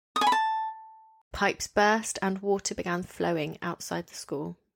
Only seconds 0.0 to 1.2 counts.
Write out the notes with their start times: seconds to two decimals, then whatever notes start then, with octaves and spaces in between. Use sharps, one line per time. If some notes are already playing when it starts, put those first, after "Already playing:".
0.16 D#6
0.21 G#5
0.27 B5
0.32 A5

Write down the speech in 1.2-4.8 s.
Pipes burst and water began flowing outside the school.